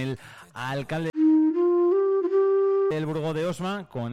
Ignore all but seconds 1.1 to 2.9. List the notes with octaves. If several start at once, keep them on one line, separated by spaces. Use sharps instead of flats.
D#4
F4
G4
F4
G4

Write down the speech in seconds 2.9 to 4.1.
del Burgo de Osma, con